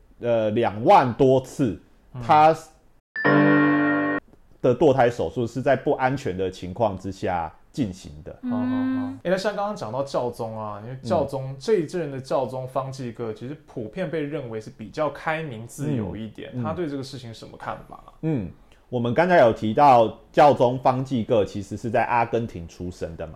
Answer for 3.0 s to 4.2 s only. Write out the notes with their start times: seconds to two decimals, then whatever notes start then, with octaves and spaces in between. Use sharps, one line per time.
3.16 A6
3.25 G1 G2 D3 A#6
3.88 A#6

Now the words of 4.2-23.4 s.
的堕胎手术是在不安全的情况之下进行的。嗯嗯嗯，哎，那像刚刚讲到教宗啊，因为教宗、这一阵的教宗方济各，其实普遍被认为是比较开明自由一点。他对这个事情什么看法啊？嗯，我们刚才有提到教宗方济各其实是在阿根廷出生的嘛。